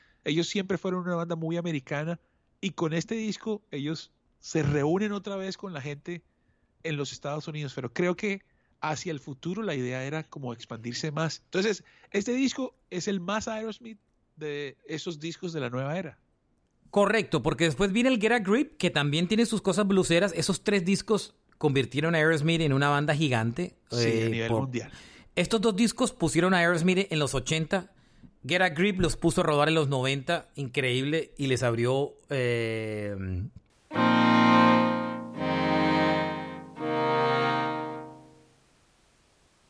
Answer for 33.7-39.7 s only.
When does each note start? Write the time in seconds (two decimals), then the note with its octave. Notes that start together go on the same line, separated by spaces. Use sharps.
33.94 A#2 F3 C4 D#4
35.36 F2 D#3 G#3 C4 D#4
36.78 C3 D#3 A#3 D#4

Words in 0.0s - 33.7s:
Ellos siempre fueron una banda muy americana y con este disco ellos se reúnen otra vez con la gente en los Estados Unidos, pero creo que hacia el futuro la idea era como expandirse más. Entonces, este disco es el más Aerosmith de esos discos de la nueva era. Correcto, porque después viene el Get a Grip, que también tiene sus cosas bluseras. Esos tres discos convirtieron a Aerosmith en una banda gigante. Sí, a eh, nivel mundial. Estos dos discos pusieron a Aerosmith en los 80. Get a Grip los puso a rodar en los 90. Increíble. Y les abrió eh,